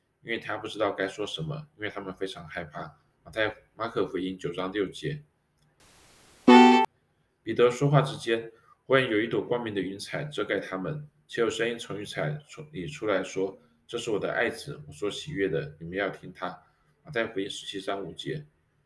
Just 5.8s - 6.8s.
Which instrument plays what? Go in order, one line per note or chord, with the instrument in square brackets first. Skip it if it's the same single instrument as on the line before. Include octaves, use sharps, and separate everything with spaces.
[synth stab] B3 F#4 [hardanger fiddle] G4 A4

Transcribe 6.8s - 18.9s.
彼得说话之间，忽然有一朵光明的云彩遮盖他们，且有声音从云彩里出来说：“这是我的爱子，我所喜悦的，你们要听他。”马太福音十七章五节。